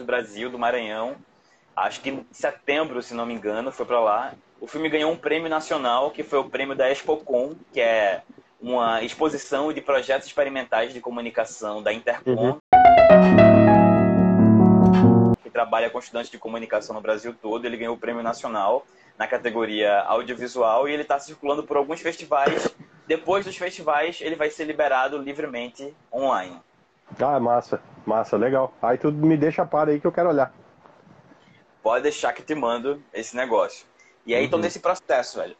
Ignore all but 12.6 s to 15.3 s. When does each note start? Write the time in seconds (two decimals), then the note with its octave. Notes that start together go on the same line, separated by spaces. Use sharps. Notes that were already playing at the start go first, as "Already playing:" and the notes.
12.73 F#5
12.85 F5
12.97 E5
13.10 F#3 D#5
13.32 A2
13.38 E5
13.53 A2
13.67 G#5
13.75 F#3
13.96 F#3
14.17 F#3
14.39 A2
14.60 F#3
14.81 F#3
15.03 A#2